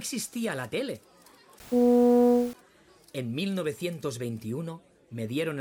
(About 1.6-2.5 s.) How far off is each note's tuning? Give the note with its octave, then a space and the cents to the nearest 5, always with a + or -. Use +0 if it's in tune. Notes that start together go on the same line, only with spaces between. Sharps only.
B3 -30